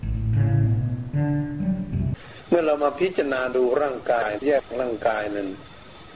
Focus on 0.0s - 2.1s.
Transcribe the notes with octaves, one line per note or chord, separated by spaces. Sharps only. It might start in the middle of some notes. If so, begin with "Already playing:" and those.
A1
A2 C#3
B2
D3
F#3 G3
A#1 F#2 C3